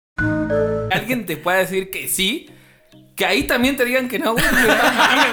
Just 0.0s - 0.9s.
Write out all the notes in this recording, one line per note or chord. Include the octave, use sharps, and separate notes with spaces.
A1 D#4 F#6
A4 D5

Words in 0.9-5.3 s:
alguien te pueda decir que sí, que ahí también te digan que no, güey. güey.